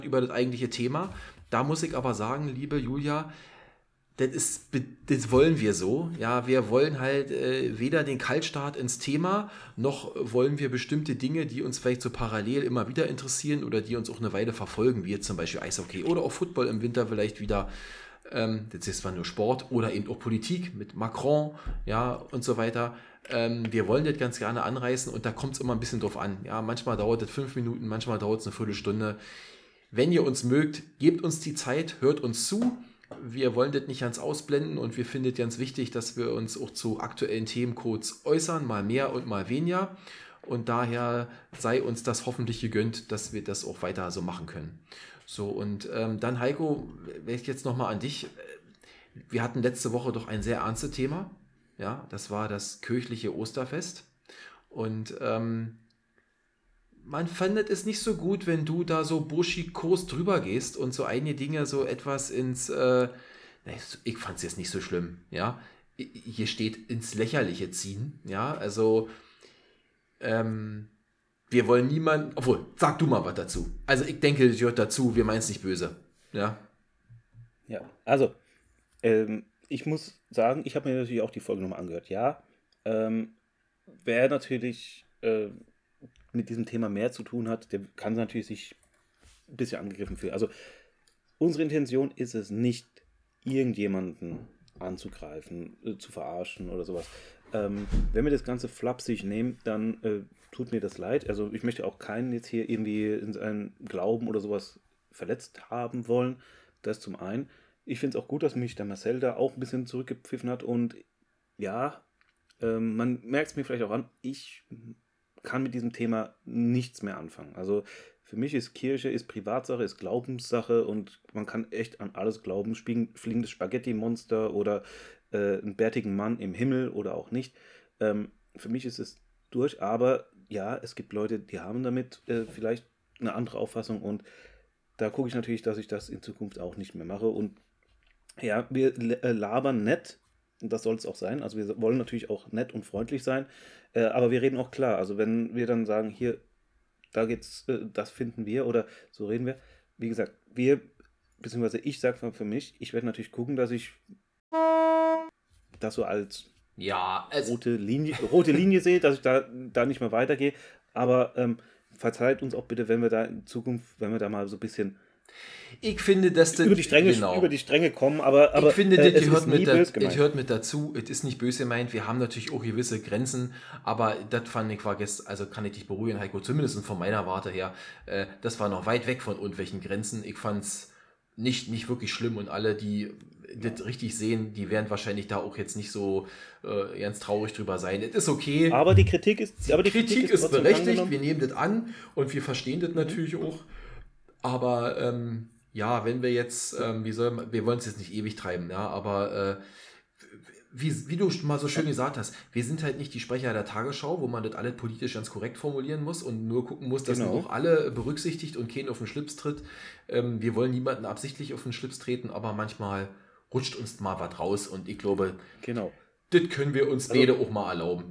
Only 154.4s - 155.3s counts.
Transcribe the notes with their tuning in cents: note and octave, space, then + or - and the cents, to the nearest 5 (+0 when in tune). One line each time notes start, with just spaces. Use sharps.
E4 -35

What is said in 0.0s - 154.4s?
über das eigentliche Thema. Da muss ich aber sagen, liebe Julia, das, ist, das wollen wir so. Ja, wir wollen halt äh, weder den Kaltstart ins Thema, noch wollen wir bestimmte Dinge, die uns vielleicht so parallel immer wieder interessieren oder die uns auch eine Weile verfolgen, wie jetzt zum Beispiel Eishockey oder auch Football im Winter vielleicht wieder. Ähm, das ist zwar nur Sport oder eben auch Politik mit Macron, ja, und so weiter. Ähm, wir wollen das ganz gerne anreißen und da kommt es immer ein bisschen drauf an. Ja, manchmal dauert das fünf Minuten, manchmal dauert es eine Viertelstunde wenn ihr uns mögt, gebt uns die Zeit, hört uns zu. Wir wollen das nicht ganz ausblenden und wir finden es ganz wichtig, dass wir uns auch zu aktuellen Themencodes äußern, mal mehr und mal weniger. Und daher sei uns das hoffentlich gegönnt, dass wir das auch weiter so machen können. So, und ähm, dann Heiko, ich jetzt nochmal an dich. Wir hatten letzte Woche doch ein sehr ernstes Thema. Ja, das war das kirchliche Osterfest. Und ähm, man findet es nicht so gut, wenn du da so burschikos drüber gehst und so einige Dinge so etwas ins. Äh, ich fand es jetzt nicht so schlimm, ja. Hier steht ins Lächerliche ziehen, ja. Also, ähm, wir wollen niemanden. Obwohl, sag du mal was dazu. Also, ich denke, es gehört dazu, wir meinen es nicht böse, ja. Ja, also, ähm, ich muss sagen, ich habe mir natürlich auch die Folge nochmal angehört, ja. Ähm, wer natürlich. Äh, mit diesem Thema mehr zu tun hat, der kann natürlich sich ein bisschen angegriffen fühlen. Also unsere Intention ist es nicht, irgendjemanden anzugreifen, äh, zu verarschen oder sowas. Ähm, wenn wir das Ganze flapsig nehmen, dann äh, tut mir das leid. Also ich möchte auch keinen jetzt hier irgendwie in seinen Glauben oder sowas verletzt haben wollen. Das zum einen. Ich finde es auch gut, dass mich der Marcel da auch ein bisschen zurückgepfiffen hat und ja, ähm, man merkt es mir vielleicht auch an, ich kann mit diesem Thema nichts mehr anfangen. Also für mich ist Kirche, ist Privatsache, ist Glaubenssache und man kann echt an alles glauben. Fliegendes Spaghetti-Monster oder äh, einen bärtigen Mann im Himmel oder auch nicht. Ähm, für mich ist es durch, aber ja, es gibt Leute, die haben damit äh, vielleicht eine andere Auffassung und da gucke ich natürlich, dass ich das in Zukunft auch nicht mehr mache. Und ja, wir äh, labern nett, und das soll es auch sein. Also wir wollen natürlich auch nett und freundlich sein, äh, aber wir reden auch klar. Also wenn wir dann sagen, hier, da geht's, äh, das finden wir oder so reden wir. Wie gesagt, wir, beziehungsweise ich sage für mich, ich werde natürlich gucken, dass ich